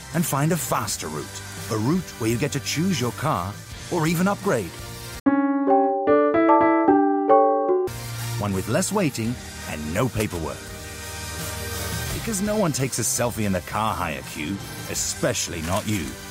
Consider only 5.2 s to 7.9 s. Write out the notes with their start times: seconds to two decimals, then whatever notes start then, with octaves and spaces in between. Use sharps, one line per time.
5.26 C#4 D4
5.67 G4 C#5 G5
6.07 D4 A4
6.34 E4
6.48 D5 A5 D6
6.61 E4
6.88 D4 G4
7.28 A4 C#5 G5 C#6
7.69 F#4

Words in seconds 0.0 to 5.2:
and find a faster route. A route where you get to choose your car or even upgrade.